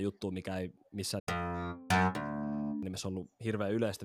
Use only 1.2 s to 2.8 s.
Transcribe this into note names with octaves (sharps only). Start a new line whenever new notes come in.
F2
F#2
D2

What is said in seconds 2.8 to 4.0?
nimessä ollut hirveän yleistä